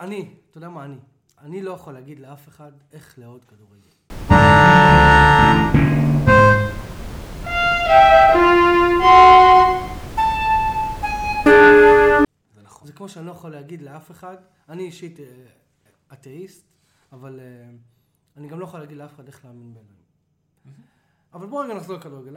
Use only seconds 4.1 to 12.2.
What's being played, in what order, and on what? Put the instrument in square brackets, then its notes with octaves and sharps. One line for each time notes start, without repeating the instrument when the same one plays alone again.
[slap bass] F2 G#2 [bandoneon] D3 D4 A#5
[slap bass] F3 F#3
C#2 F3
A1 D2
D3 A#3 C#4
[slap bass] G#2 [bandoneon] C5
[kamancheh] F5
E5 G5
F4
F#4 C6
[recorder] A5
G#5
[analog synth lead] D4 [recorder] G#4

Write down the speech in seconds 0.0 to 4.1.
אני, אתה יודע מה אני? אני לא יכול להגיד לאף אחד איך לאהוד כדורגל.